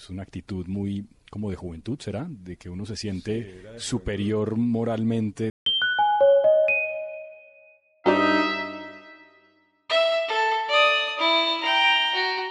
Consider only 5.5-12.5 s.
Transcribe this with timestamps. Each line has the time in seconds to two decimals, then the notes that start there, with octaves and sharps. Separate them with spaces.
5.66 G7
5.82 F#6
5.99 G#5
6.21 C#5
6.44 D#5
6.68 D#7
8.06 G2 D#4 F#4 C5 D5 E5
9.90 E5
10.28 A4
10.68 D5 D#6
11.19 E4
11.61 G5 A#5
12.14 F#4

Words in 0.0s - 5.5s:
es una actitud muy como de juventud, ¿será? De que uno se siente Sí, superior moralmente